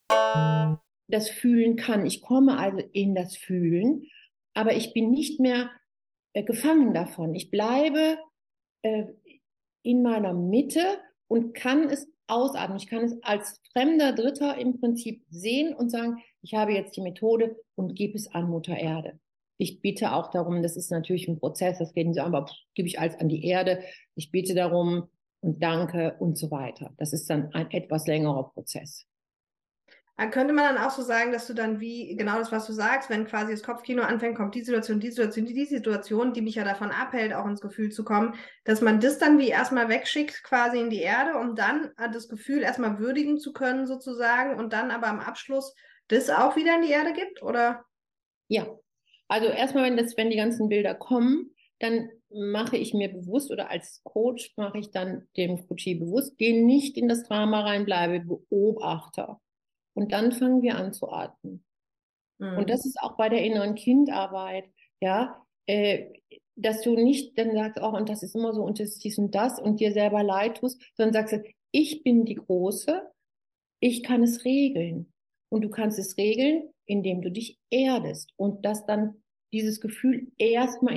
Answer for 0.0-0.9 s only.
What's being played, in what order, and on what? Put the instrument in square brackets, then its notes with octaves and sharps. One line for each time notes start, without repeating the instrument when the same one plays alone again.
[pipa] A3 C#5
[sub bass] D#3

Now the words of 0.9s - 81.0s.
das fühlen kann. Ich komme also in das Fühlen, aber ich bin nicht mehr äh, gefangen davon. Ich bleibe äh, in meiner Mitte und kann es ausatmen. Ich kann es als fremder Dritter im Prinzip sehen und sagen, ich habe jetzt die Methode und gebe es an Mutter Erde. Ich bitte auch darum, das ist natürlich ein Prozess, das geht nicht so einfach, gebe ich alles an die Erde. Ich bitte darum und danke und so weiter. Das ist dann ein etwas längerer Prozess. Dann könnte man dann auch so sagen, dass du dann wie, genau das, was du sagst, wenn quasi das Kopfkino anfängt, kommt die Situation, die Situation, die, die Situation, die mich ja davon abhält, auch ins Gefühl zu kommen, dass man das dann wie erstmal wegschickt, quasi in die Erde, um dann das Gefühl erstmal würdigen zu können, sozusagen, und dann aber am Abschluss das auch wieder in die Erde gibt, oder? Ja. Also erstmal, wenn das, wenn die ganzen Bilder kommen, dann mache ich mir bewusst oder als Coach mache ich dann dem Coachie bewusst, geh nicht in das Drama rein, bleibe Beobachter. Und dann fangen wir an zu atmen. Mhm. Und das ist auch bei der inneren Kindarbeit, ja, äh, dass du nicht dann sagst, oh, und das ist immer so und das ist dies und das und dir selber leid tust, sondern sagst, ich bin die Große, ich kann es regeln. Und du kannst es regeln, indem du dich erdest und das dann dieses Gefühl erstmal